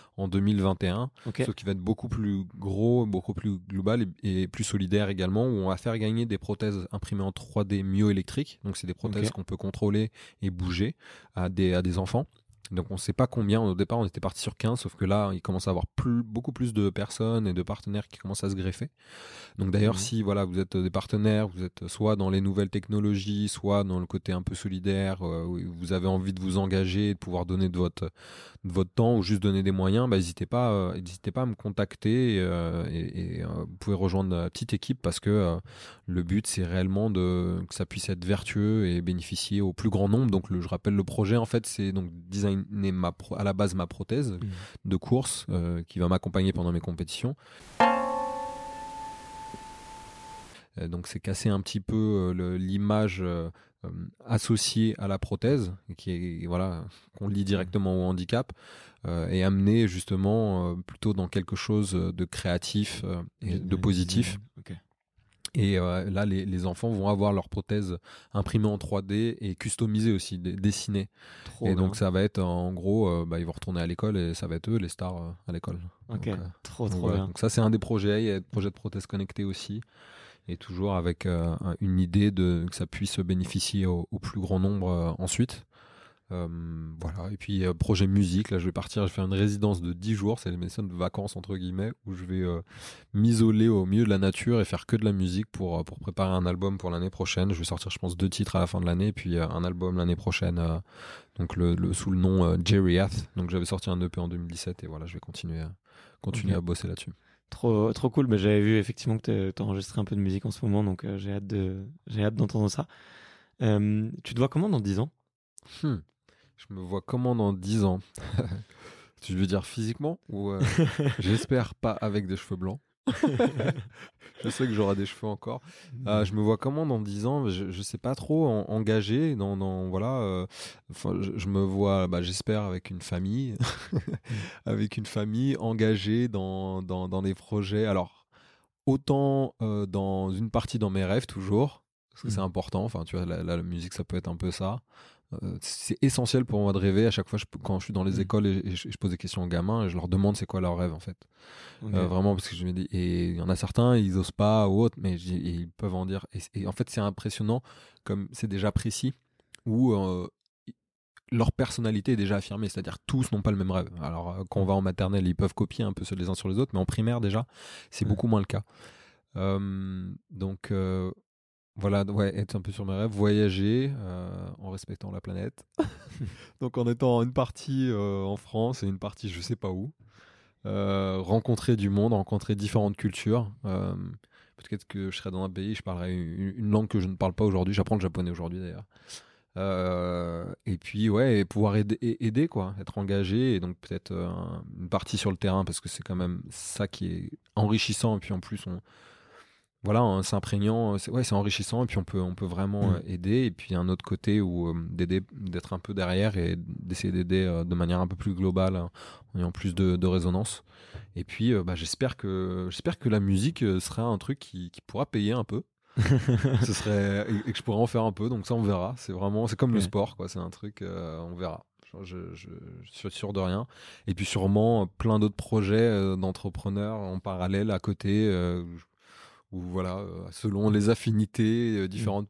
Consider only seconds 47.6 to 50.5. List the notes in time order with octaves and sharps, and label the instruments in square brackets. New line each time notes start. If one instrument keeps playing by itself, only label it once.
[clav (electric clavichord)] A#3 [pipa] C4 C#4 [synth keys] A5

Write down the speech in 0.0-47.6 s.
en 2021, ce qui va être beaucoup plus gros, beaucoup plus global et, plus solidaire également, où on va faire gagner des prothèses imprimées en 3D myoélectriques. Donc c'est des prothèses qu'on peut contrôler et bouger à des, à des enfants. Donc on sait pas combien. Au départ, on était parti sur 15, sauf que là, il commence à avoir plus, beaucoup plus de personnes et de partenaires qui commencent à se greffer. Donc d'ailleurs, mhm. si voilà, vous êtes des partenaires, vous êtes soit dans les nouvelles technologies, soit dans le côté un peu solidaire, euh, vous avez envie de vous engager, de pouvoir donner de votre de votre temps ou juste donner des moyens, bah n'hésitez pas, euh, n'hésitez pas à me contacter euh, et, et vous pouvez rejoindre la petite équipe parce que le but c'est réellement de que ça puisse être vertueux et bénéficier au plus grand nombre. Donc le, je rappelle le projet en fait, c'est donc design ma à la base ma prothèse mmh. de course euh, qui va m'accompagner pendant mes compétitions.